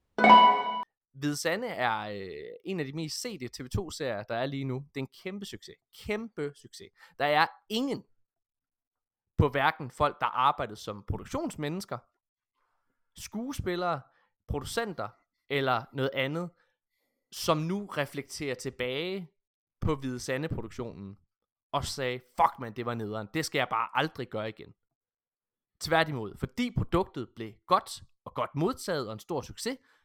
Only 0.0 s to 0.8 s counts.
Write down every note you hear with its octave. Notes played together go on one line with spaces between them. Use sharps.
B4
F#5
B5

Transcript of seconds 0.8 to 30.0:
Hvide Sande er øh, en af de mest sete TV2-serier, der er lige nu. Det er en kæmpe succes. Kæmpe succes. Der er ingen på hverken folk, der arbejdede som produktionsmennesker, skuespillere, producenter eller noget andet, som nu reflekterer tilbage på Hvide Sande produktionen og sagde, fuck man, det var nederen, det skal jeg bare aldrig gøre igen. Tværtimod, fordi produktet blev godt og godt modtaget og en stor succes,